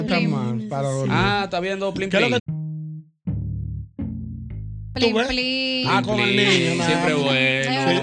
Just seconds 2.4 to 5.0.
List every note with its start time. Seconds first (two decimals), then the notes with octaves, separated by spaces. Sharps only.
2.48 D#3
3.27 C#2 G#2 D3 F#3
3.99 B1 F2 A3 C#4
4.50 G#1